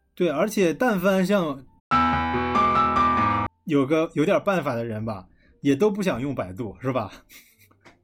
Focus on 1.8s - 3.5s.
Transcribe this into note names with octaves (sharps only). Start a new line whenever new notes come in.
E2 E6
E2
B2
G#3 D6
E2 E6
E2 D6
G#2 D6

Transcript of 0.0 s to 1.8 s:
对，而且但凡像